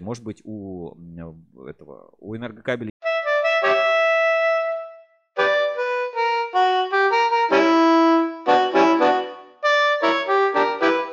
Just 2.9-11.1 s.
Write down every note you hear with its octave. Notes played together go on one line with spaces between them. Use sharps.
E5
D5
E5
G4 C#5 E5
G4 B4 D5
B4
A#4
F#4
G4
A#4
A#4
G3 C#4 E4
B3 D4 F#4
G3 C#4 E4
B3 D4 F#4
D5
E4 A#4 C#5
G4
D4 G4 A#4
E4 G4 B4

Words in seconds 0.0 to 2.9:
может быть, у этого, у энергокабеля